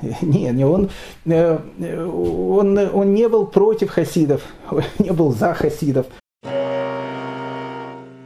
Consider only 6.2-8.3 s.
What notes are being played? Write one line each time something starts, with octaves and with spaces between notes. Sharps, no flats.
C#2 C3 F#3 C#4 E4 A#4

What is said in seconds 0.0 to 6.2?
Не, не, он, э, он, он не был против хасидов, не был за хасидов,